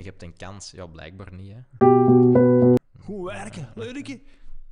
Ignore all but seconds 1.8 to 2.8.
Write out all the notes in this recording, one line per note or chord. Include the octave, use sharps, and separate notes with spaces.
B2 G4
B2
B2 B4
B2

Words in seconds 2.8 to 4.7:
Goed werken, leuk.